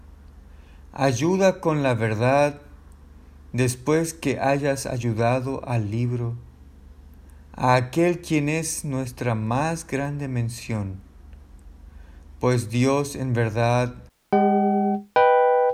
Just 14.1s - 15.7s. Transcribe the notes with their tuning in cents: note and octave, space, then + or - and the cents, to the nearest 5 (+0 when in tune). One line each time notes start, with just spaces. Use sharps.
G#3 -30 G4 +30 F#5 +45
B4 +0 D#5 +0 G5 +0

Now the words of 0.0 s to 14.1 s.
ayuda con la verdad después que hayas ayudado al libro, a aquel quien es nuestra más grande mención, pues Dios en verdad